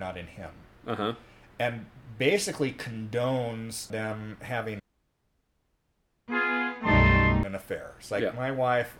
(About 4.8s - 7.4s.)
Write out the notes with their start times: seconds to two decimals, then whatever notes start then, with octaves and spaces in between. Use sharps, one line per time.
6.31 B3 F4 G#4
6.84 B1 F#2 G3 A3 D#4 A5 C6